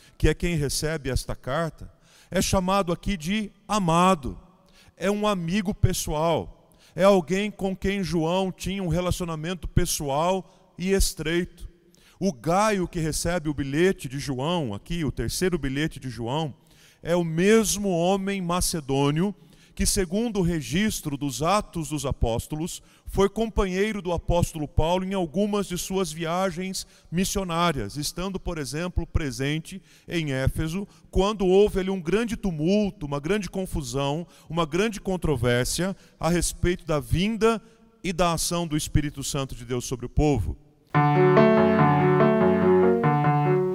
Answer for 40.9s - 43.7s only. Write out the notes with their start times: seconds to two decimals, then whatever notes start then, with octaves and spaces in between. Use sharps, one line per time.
40.95 D3
41.15 F#3
41.37 A3
41.57 F#2
41.79 D3
42.00 F#3
42.20 A3
42.41 F#2
42.62 F#3
42.83 A#3
43.03 D3
43.24 D3
43.45 F#3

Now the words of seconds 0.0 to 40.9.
que é quem recebe esta carta, é chamado aqui de amado. É um amigo pessoal. É alguém com quem João tinha um relacionamento pessoal e estreito. O Gaio que recebe o bilhete de João, aqui, o terceiro bilhete de João, é o mesmo homem macedônio que, segundo o registro dos Atos dos Apóstolos, foi companheiro do apóstolo Paulo em algumas de suas viagens missionárias, estando, por exemplo, presente em Éfeso, quando houve ali um grande tumulto, uma grande confusão, uma grande controvérsia a respeito da vinda e da ação do Espírito Santo de Deus sobre o povo.